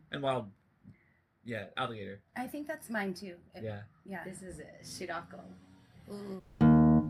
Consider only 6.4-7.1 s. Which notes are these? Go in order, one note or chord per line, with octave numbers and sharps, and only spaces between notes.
D#2